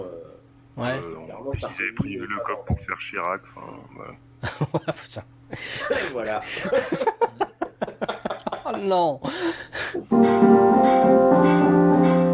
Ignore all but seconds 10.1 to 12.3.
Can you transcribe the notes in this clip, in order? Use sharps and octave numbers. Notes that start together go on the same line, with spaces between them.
A#2 G3 A#3 F4
A#2 G3 A#3 F4
G3 C4 F4
G3 C4 F4
F3 D4 G4
F3 D4 G4
F3 C4 G4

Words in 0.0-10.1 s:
euh, ouais. Euh, Clairement, ils Sarkozy, avaient pris euh, le ça coq pour faire Chirac. Enfin, voilà. Putain. voilà. Oh non.